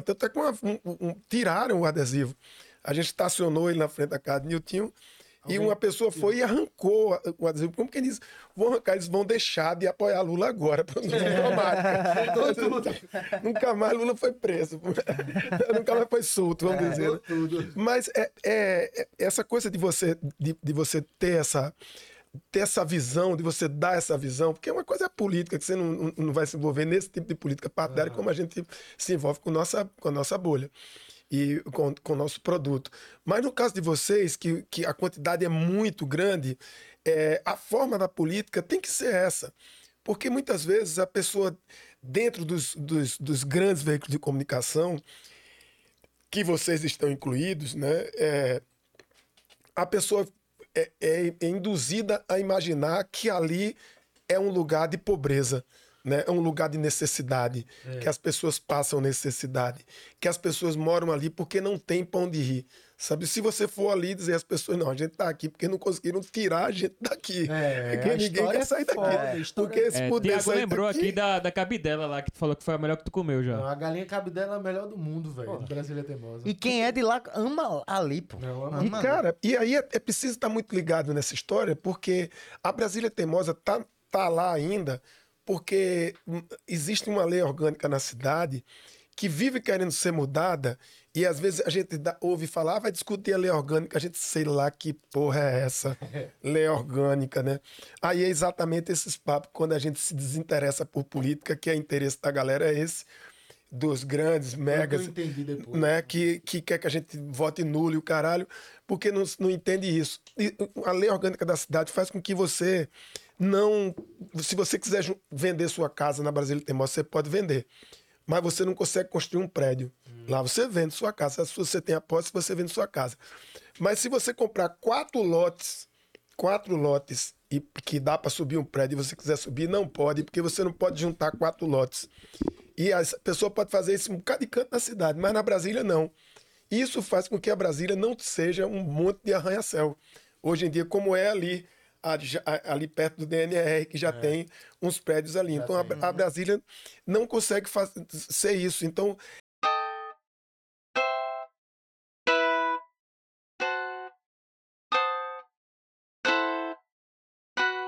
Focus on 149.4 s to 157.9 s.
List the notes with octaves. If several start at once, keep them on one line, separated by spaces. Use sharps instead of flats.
A4 D#5 G5 D#6
C5 E5 G5
E4 B4 E5 B5
F#4 C5 F#5 A5
C5 F#5 A5 D#6
E4 A4 C5 F#5
F#4 B4 F#5 B5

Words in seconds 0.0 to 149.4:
Tanto é que uma- um- um- tiraram o adesivo. A gente estacionou ele na frente da casa de Niltinho. E uma pessoa foi e arrancou o adesivo. Como que eles vão arrancar? Eles vão deixar de apoiar Lula agora. não ser traumático. Nunca mais Lula foi preso. Nunca mais foi solto, vamos dizer. né? Mas é, é- é essa coisa de você, de, de você ter essa ter essa visão, de você dar essa visão, porque uma coisa é política, que você não, não- não vai se envolver nesse tipo de política partidária como a gente se envolve com, nossa, com a nossa bolha. E com, com o nosso produto. Mas no caso de vocês, que, que a quantidade é muito grande, é, a forma da política tem que ser essa. Porque muitas vezes a pessoa, dentro dos, dos, dos grandes veículos de comunicação, que vocês estão incluídos, né, é, a pessoa é, é, é induzida a imaginar que ali é um lugar de pobreza, né? É um lugar de necessidade, que as pessoas passam necessidade, que as pessoas moram ali porque não tem pão de rir. Sabe, se você for ali dizer às pessoas, não, a gente tá aqui porque não conseguiram tirar a gente daqui. É, porque a ninguém quer sair é daqui. foda, a história porque se É, puder Tiago sair lembrou daqui, aqui da, da cabidela lá, que tu falou que foi a melhor que tu comeu já. Não, a galinha cabidela é a melhor do mundo, velho. Brasília teimosa. E quem é de lá ama ali, pô. Eu amo. E, ali. cara, e aí é, é preciso estar muito ligado nessa história, porque a Brasília Teimosa tá, tá lá ainda, porque hum, existe uma lei orgânica na cidade que vive querendo ser mudada, e às vezes a gente dá- ouve falar, ah, vai discutir a lei orgânica, a gente sei lá que porra é essa, lei orgânica, né? Aí é exatamente esses papos, quando a gente se desinteressa por política, que é interesse da galera é esse, dos grandes megas, eu entendi depois. né, que, que quer que a gente vote nulo e o caralho, porque não, não entende isso. E a lei orgânica da cidade faz com que você não. Se você quiser vender sua casa na Brasília Teimosa, você pode vender. Mas você não consegue construir um prédio. Lá você vende sua casa. Se você tem a posse, você vende sua casa. Mas se você comprar quatro lotes, quatro lotes, e que dá para subir um prédio e você quiser subir, não pode, porque você não pode juntar quatro lotes. E a pessoa pode fazer isso em um bocado de canto na cidade, mas na Brasília não. Isso faz com que a Brasília não seja um monte de arranha-céu. Hoje em dia, como é ali, ali perto do DNR, que já tem uns prédios ali. então a, a Brasília não consegue faz- ser isso. Então